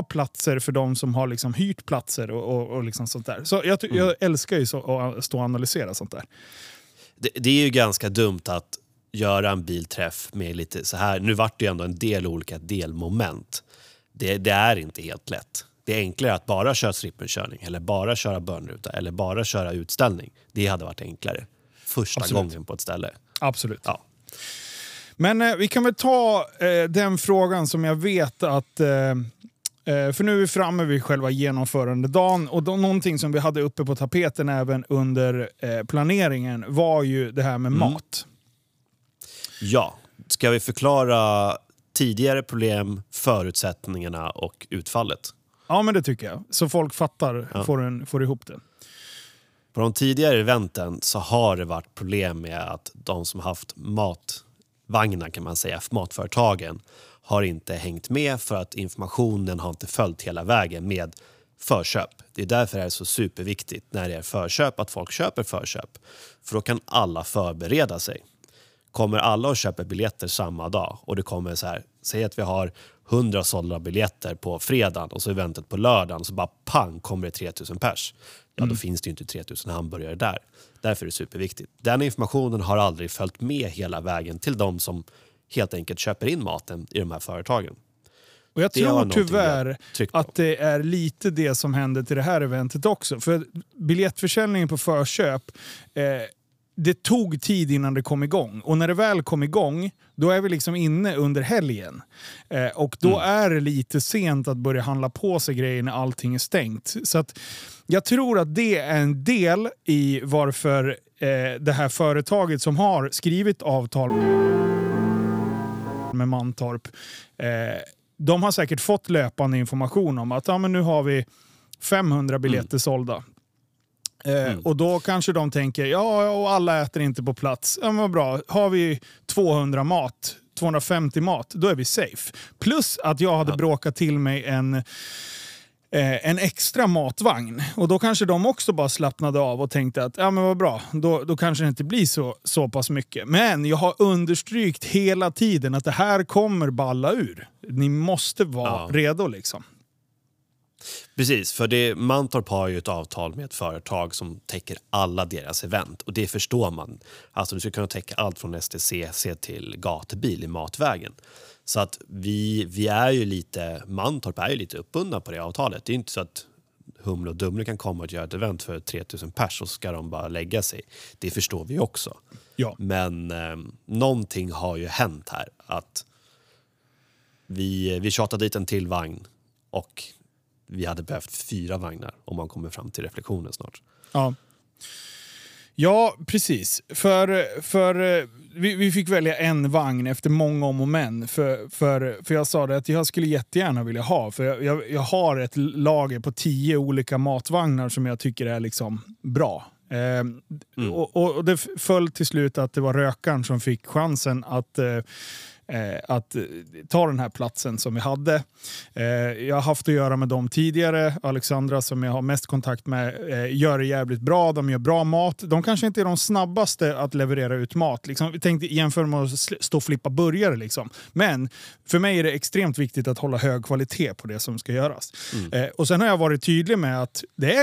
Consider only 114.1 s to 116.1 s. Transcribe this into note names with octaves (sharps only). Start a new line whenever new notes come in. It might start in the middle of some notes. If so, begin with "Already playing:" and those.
Already playing: A2 F3 G#4 A4
G4
F3
A2
C#3
C#3